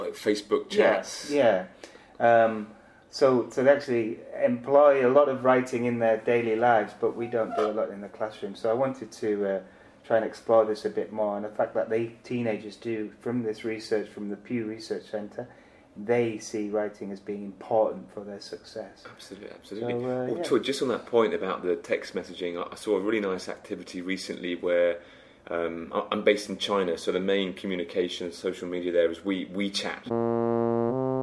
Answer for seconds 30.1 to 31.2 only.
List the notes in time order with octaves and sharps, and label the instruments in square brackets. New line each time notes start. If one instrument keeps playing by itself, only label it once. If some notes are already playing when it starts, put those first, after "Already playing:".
Already playing: [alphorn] A#2
C3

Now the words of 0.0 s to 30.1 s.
like Facebook chats. Yeah. yeah. Um, so, so they actually employ a lot of writing in their daily lives, but we don't do a lot in the classroom. So I wanted to uh, try and explore this a bit more, and the fact that they teenagers do from this research from the Pew Research Centre, they see writing as being important for their success. Absolutely, absolutely. So, uh, well, yeah. Just on that point about the text messaging, I saw a really nice activity recently where um, I'm based in China, so the main communication social media there is we WeChat,